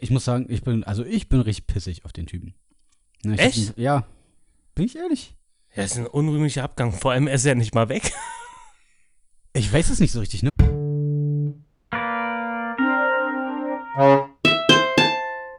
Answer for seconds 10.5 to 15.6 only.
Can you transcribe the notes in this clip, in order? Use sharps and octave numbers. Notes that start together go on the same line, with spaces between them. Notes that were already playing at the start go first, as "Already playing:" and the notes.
D3
A#3 B4 D5
C4 D4 A#4
C#3
E5
C5
A5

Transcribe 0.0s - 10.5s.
Ich muss sagen, ich bin, also ich bin richtig pissig auf den Typen. Ne, ich hab Echt? ihn- ja. Bin ich ehrlich? Ja, ist ein unrühmlicher Abgang. Vor allem er ist ja nicht mal weg. Ich weiß es nicht so richtig, ne?